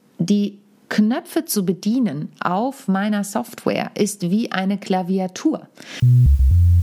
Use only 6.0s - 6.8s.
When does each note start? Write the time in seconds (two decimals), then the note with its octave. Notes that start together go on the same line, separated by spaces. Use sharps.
6.02 B2
6.26 C#2
6.39 C2
6.51 F2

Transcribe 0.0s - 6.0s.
die Knöpfe zu bedienen auf meiner Software ist wie eine Klaviatur.